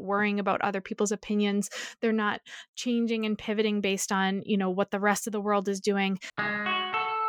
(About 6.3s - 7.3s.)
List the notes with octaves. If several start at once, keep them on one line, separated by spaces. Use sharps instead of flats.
G#3
F#4
A4